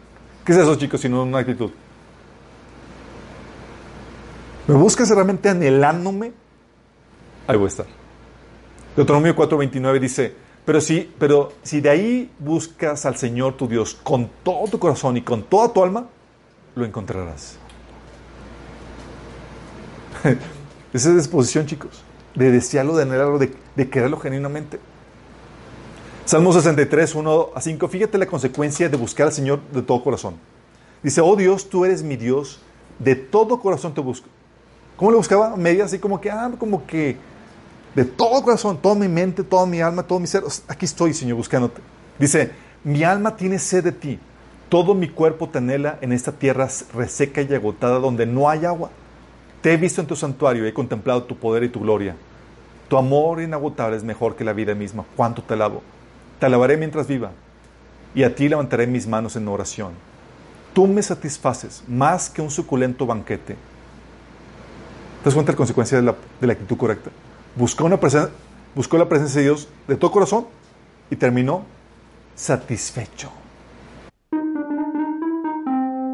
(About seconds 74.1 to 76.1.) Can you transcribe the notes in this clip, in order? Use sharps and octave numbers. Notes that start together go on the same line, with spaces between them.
D#4
D4
D4
D#4
D4
D#4
E4
D#4
C4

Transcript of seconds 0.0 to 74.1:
¿Qué es eso, chicos, sino una actitud? ¿Me buscas realmente anhelándome? Ahí voy a estar. Deuteronomio 4:29 dice, pero si, pero si de ahí buscas al Señor tu Dios con todo tu corazón y con toda tu alma, lo encontrarás. Esa es disposición, chicos, de desearlo, de anhelarlo, de, de quererlo genuinamente. Salmo 63, 1 a 5. Fíjate la consecuencia de buscar al Señor de todo corazón. Dice, oh Dios, tú eres mi Dios, de todo corazón te busco. ¿Cómo le buscaba? Media así como que, ah, como que de todo corazón, toda mi mente, toda mi alma, todo mi ser. Aquí estoy, Señor, buscándote. Dice, mi alma tiene sed de ti. Todo mi cuerpo te anhela en esta tierra reseca y agotada donde no hay agua. Te he visto en tu santuario y he contemplado tu poder y tu gloria. Tu amor inagotable es mejor que la vida misma. ¿Cuánto te alabo? Te alabaré mientras viva, y a ti levantaré mis manos en oración. Tú me satisfaces más que un suculento banquete. ¿Te das cuenta de la consecuencia de la, actitud correcta? Buscó, una buscó la presencia de Dios de todo corazón y terminó satisfecho